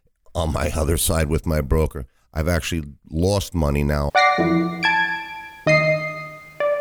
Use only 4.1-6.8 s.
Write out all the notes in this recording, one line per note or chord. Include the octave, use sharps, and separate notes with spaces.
D5 F#5 D6 A#6 C7
F2 E3
A5 G#6 D7
D#2 D#5 D#6 C7
D5